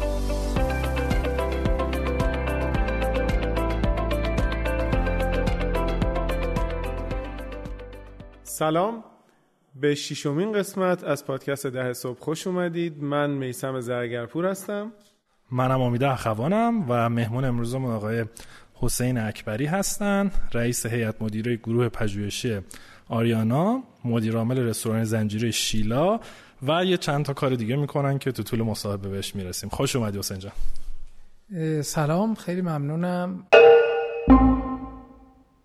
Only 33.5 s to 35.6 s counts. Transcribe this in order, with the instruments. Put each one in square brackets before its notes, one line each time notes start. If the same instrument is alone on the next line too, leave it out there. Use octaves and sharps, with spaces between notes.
[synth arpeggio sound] A4 D5 E5 [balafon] A#4 G5
[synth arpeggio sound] A1 C4 C6